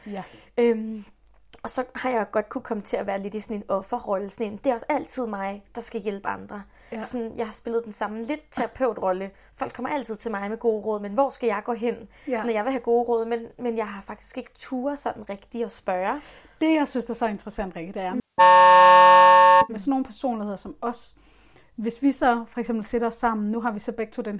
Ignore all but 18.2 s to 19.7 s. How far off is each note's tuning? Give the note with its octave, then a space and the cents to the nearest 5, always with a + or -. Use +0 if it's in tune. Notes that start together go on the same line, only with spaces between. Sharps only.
C#5 -20 A5 +40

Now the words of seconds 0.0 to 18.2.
Ja. Øhm, og så har jeg godt kunne komme til at være lidt i sådan en offerrolle. Sådan en, det er også altid mig, der skal hjælpe andre. Ja. Sådan, jeg har spillet den samme lidt terapeutrolle. Folk kommer altid til mig med gode råd, men hvor skal jeg gå hen, Ja. når jeg vil have gode råd? Men, men jeg har faktisk ikke tur sådan rigtigt at spørge. Det, jeg synes, der er så interessant, Rikke, det er, mm.